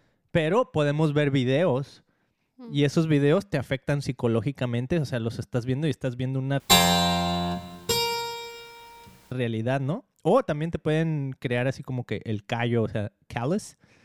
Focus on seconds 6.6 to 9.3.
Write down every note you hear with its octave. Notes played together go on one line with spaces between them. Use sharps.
F2 G5 A5 A#5 C6
A#4